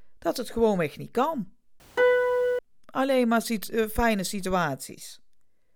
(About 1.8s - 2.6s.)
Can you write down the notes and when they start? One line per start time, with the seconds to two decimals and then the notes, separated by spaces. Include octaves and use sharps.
1.97 B4